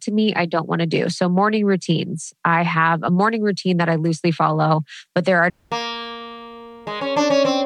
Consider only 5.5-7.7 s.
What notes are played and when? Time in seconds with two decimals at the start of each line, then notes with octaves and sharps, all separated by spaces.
5.72 A#3
6.87 G#3
7.01 C#4
7.16 D4
7.30 C#4
7.45 C4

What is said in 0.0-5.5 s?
to me, I don't want to do. So, morning routines. I have a morning routine that I loosely follow, but there are